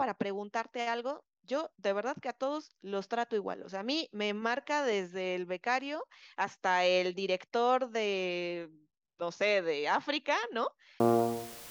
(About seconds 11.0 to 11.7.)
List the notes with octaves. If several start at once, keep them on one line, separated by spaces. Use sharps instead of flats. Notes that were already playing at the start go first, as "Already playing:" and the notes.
Already playing: A#2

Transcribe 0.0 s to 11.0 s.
Para preguntarte algo, yo de verdad que a todos los trato igual. O sea, a mí me marca desde el becario hasta el director de, no sé, de África, ¿no?